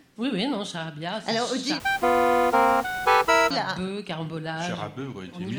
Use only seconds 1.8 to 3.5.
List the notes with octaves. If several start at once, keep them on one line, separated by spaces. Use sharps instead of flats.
G5
B3 F4
A#3 C4 A#4
F#5
G4 A4 B4 G#5
E4 A#4 B5 E6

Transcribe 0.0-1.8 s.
Oui, oui, non, charabia. Alors, Odile.